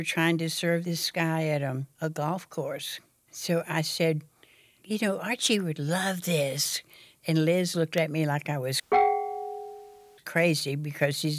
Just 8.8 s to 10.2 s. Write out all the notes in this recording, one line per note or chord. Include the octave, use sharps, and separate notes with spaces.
G#4 F#5 G5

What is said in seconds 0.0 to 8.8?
trying to serve this guy at a, a golf course. So I said, You know, Archie would love this. And Liz looked at me like I was